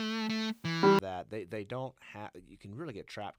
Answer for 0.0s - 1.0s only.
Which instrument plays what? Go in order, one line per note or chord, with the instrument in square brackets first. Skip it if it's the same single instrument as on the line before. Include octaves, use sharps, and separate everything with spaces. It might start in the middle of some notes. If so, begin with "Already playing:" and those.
Already playing: [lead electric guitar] A3
A3
E3
[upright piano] G3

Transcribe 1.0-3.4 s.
that, they, they don't have, you can really get trapped